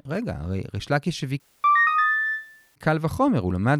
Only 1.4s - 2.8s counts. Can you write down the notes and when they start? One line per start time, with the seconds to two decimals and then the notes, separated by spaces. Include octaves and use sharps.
1.64 D6
1.75 A#6
1.87 D#6
1.98 A6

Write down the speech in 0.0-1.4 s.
רגע, הרי ריש לקיש הביא